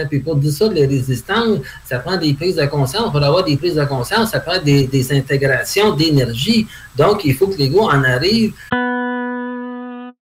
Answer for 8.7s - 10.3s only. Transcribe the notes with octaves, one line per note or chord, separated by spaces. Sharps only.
B3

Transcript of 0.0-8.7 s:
Puis pour dissoudre les résistances, ça prend des prises de conscience. Pour avoir des prises de conscience, ça prend des, des intégrations d'énergie. Donc, il faut que l'ego en arrive